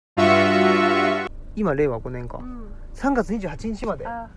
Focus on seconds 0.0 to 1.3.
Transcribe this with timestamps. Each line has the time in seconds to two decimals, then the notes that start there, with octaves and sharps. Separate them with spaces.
0.17 G2 F4 F#4 E5 C#6